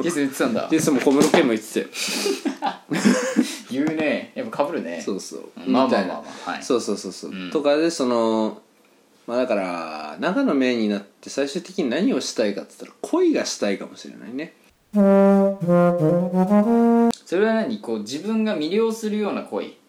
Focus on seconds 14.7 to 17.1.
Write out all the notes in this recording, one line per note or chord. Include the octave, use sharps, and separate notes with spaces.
G#3
G3
E3
F3
D#3
F3
F#3
F#3
G#3
A#3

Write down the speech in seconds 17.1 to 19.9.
それは何？こう自分が魅了するような恋。